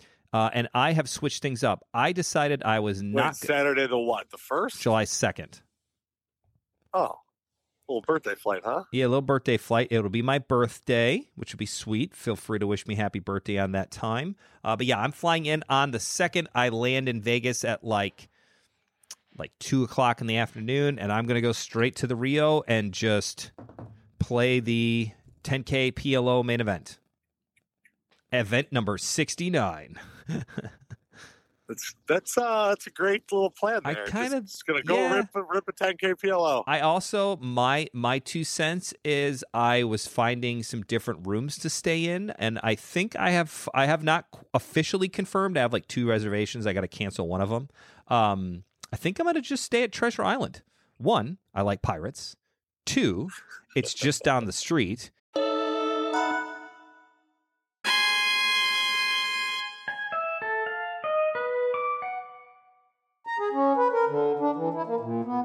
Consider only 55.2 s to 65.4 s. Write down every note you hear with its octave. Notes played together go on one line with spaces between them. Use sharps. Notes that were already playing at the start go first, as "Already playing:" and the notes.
D#4 A4 C#5 E5 A6
F#5 A#5 B5
G#5 C6
G#5
E5
A4
F5
D#5
B4
D6
F#5
A#5
G#4
C#4
B4
A#4
D3
D4
E3
E4
A#3
A#2
B3